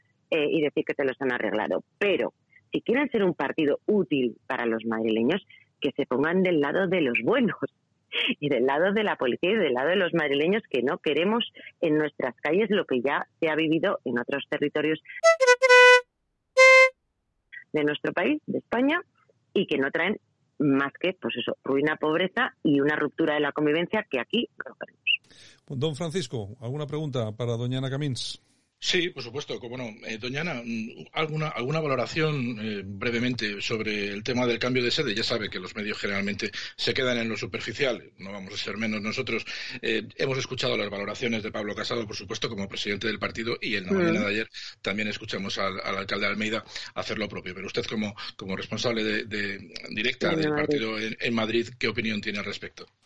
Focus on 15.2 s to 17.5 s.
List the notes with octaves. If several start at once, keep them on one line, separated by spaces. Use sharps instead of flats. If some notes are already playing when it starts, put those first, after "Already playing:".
E5
C5
B4
C5
B4
C5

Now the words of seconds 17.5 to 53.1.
de nuestro país, de España, y que no traen más que, pues eso, ruina, pobreza y una ruptura de la convivencia que aquí no queremos. Don Francisco, ¿alguna pregunta para doña Ana Camins? Sí, por supuesto, como no. Eh, doña Ana, mm, ¿alguna, alguna valoración eh, brevemente sobre el tema del cambio de sede? Ya sabe que los medios generalmente se quedan en lo superficial, no vamos a ser menos nosotros. Eh, hemos escuchado las valoraciones de Pablo Casado, por supuesto, como presidente del partido, y en la mañana de ayer también escuchamos al, alcalde Almeida hacer lo propio. Pero usted, como, como responsable de, directa del partido en Madrid, ¿qué opinión tiene al respecto?